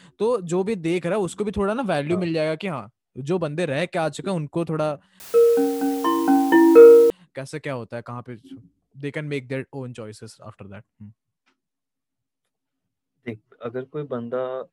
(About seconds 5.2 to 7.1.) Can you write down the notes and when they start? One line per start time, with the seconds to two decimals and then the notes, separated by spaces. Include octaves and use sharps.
5.34 A#4
5.57 C#4
5.81 C#4
6.04 E4 C6
6.28 C#4
6.52 E4
6.75 A#4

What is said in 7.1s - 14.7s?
कैसे क्या होता है कहाँ पे they can make their own choices after that देख अगर कोई बंदा